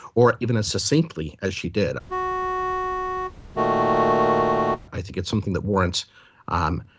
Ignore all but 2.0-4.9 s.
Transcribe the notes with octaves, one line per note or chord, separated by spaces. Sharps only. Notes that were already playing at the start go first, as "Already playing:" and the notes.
F#4
A#2 D#3 A3 F#4